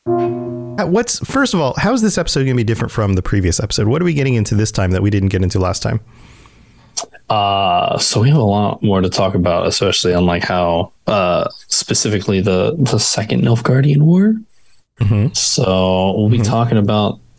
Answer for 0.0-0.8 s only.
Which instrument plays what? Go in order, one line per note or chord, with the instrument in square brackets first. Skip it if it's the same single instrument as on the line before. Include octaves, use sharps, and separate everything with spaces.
[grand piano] B2 [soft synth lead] F4
[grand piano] B2
B2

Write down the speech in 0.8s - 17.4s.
What's first of all? How is this episode going to be different from the previous episode? What are we getting into this time that we didn't get into last time? Uh, so we have a lot more to talk about, especially on like how uh specifically the the second Nilfgaardian War. Mhm. So we'll be talking about